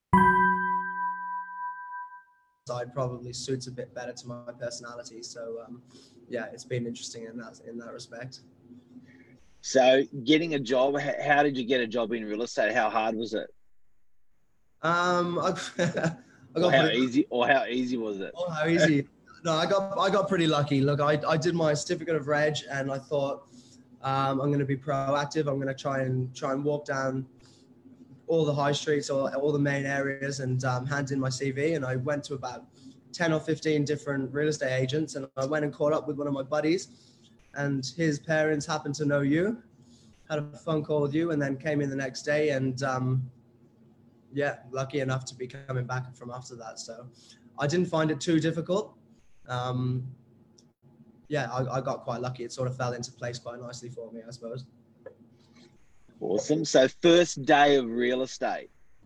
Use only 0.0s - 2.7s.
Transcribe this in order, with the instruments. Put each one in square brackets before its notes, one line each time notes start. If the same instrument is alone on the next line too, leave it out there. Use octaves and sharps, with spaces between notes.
[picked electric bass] F#3 [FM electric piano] B5 G6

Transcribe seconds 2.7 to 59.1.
side probably suits a bit better to my personality. So um, yeah, it's been interesting in that in that respect. So getting a job, how did you get a job in real estate? How hard was it? Um, I, I got or how pretty, easy, or how easy was it? Oh, how easy. no, I got I got pretty lucky. Look, I, I did my certificate of reg, and I thought um, I'm going to be proactive. I'm going to try and try and walk down all the high streets or all the main areas and um, hand in my CV. And I went to about 10 or 15 different real estate agents, and I went and caught up with one of my buddies, and his parents happened to know you. Had a phone call with you, and then came in the next day, and um, yeah, lucky enough to be coming back from after that. So I didn't find it too difficult. Um, yeah, I, I got quite lucky. It sort of fell into place quite nicely for me, I suppose. Awesome. So first day of real estate.